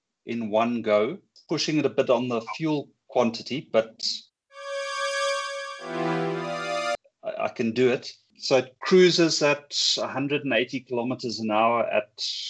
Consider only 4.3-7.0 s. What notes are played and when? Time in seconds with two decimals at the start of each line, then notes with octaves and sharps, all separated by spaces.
4.50 C#5 D6 G6 G#6
5.78 E3 B3 E4 F4 G4
6.23 D5 F5 D#6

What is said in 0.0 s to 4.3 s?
in one go, pushing it a bit on the fuel quantity, but